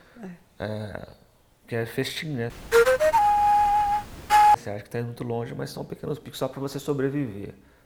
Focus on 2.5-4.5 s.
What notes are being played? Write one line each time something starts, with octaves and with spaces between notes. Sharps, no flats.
A#4
C5
D#5
A#5
G#5
G#5